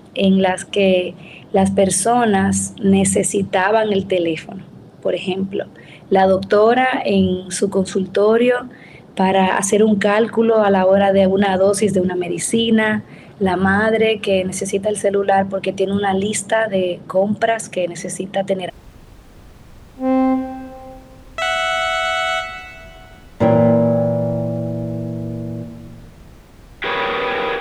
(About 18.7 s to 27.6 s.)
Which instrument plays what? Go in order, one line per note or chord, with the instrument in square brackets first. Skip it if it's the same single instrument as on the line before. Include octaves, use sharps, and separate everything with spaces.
[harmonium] C4
[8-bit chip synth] E5 F#5
[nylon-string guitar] A#2 E3 E4 C#5 G5
[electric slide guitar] G4 G#4 A#4 B4 C#5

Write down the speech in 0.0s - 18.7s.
en las que las personas necesitaban el teléfono. Por ejemplo, la doctora en su consultorio para hacer un cálculo a la hora de una dosis de una medicina, la madre que necesita el celular porque tiene una lista de compras que necesita tener